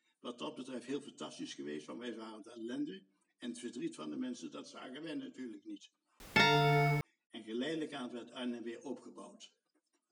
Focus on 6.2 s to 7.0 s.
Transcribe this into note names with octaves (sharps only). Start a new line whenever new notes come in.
D3 A4 F5 A5 A#5 C#7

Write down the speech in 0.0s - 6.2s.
wat dat betreft heel fantastisch geweest. Want wij waren de ellende en het verdriet van de mensen, dat zagen wij natuurlijk niet.